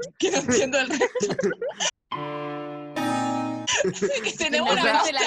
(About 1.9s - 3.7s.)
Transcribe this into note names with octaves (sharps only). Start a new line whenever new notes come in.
D3 F4 B5 C6
A#2 C4 D#4 D5 G#5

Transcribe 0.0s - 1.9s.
Que no entiendo el resto.